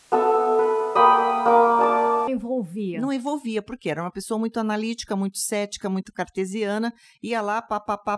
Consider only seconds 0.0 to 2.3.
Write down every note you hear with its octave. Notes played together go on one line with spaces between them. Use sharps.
B3 A4 E5
B4
A#3 G5 B5 D#6
A#3 D6
D5 A5 D6